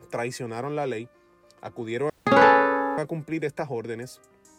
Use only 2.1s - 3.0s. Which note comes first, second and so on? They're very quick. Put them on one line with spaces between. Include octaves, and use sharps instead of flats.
G#4 C#4 B4 A4